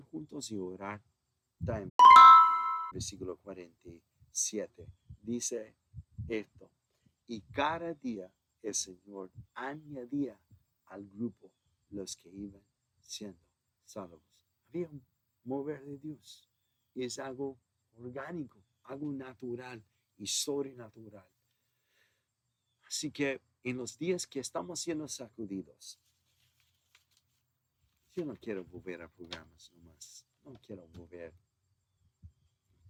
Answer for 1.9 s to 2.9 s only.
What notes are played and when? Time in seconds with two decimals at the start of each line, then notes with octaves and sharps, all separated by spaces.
1.99 B5
2.05 C6
2.10 C7
2.16 E6